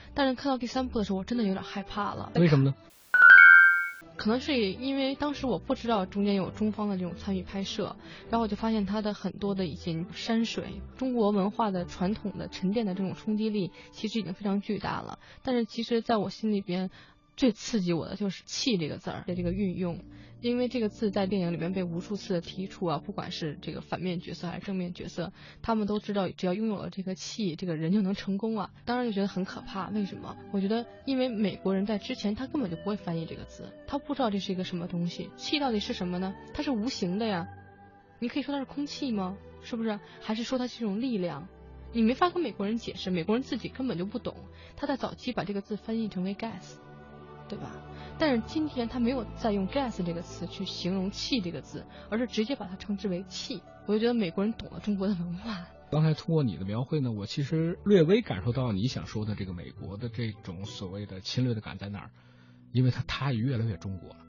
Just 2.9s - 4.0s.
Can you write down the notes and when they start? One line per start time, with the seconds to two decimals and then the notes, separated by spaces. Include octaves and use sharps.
3.14 F#6
3.22 F6
3.30 G6
3.38 C#7